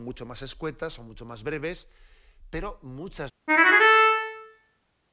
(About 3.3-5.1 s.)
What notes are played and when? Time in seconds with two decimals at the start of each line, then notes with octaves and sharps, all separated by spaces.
3.49 D#4
3.57 E4
3.64 F#4
3.72 G#4
3.80 A4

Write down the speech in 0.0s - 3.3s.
mucho más escuetas, son mucho más breves, pero muchas